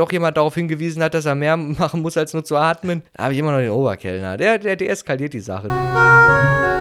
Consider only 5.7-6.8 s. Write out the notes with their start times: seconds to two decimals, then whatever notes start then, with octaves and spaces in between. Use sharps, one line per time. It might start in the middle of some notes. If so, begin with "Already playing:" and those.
Already playing: C3 F#4
5.95 A#4
6.28 C#3 C#5
6.36 C3
6.43 C#3
6.62 F#4